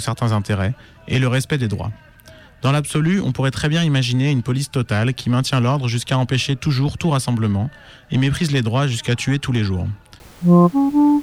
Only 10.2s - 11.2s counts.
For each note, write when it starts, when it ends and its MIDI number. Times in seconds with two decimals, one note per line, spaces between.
10.42 10.66 53
10.73 10.89 61
10.92 11.16 62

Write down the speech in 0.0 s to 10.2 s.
certains intérêts et le respect des droits. Dans l'absolu, on pourrait très bien imaginer une police totale qui maintient l'ordre jusqu'à empêcher toujours tout rassemblement et méprise les droits jusqu'à tuer tous les jours.